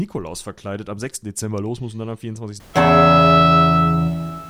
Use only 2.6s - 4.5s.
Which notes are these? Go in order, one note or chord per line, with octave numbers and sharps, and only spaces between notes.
E2 C#3 E5 A5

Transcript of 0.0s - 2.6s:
Nikolaus verkleidet am 6. Dezember los muss und dann am 24.